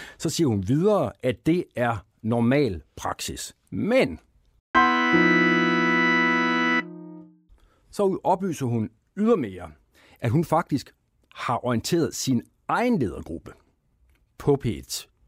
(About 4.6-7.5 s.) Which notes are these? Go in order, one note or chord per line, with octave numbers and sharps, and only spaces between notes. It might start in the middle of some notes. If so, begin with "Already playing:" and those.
B3 E4 F#5 B5 C6 G6
F3 D#4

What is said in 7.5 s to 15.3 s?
så oplyser hun ydermere, at hun faktisk har orienteret sin egen ledergruppe på P1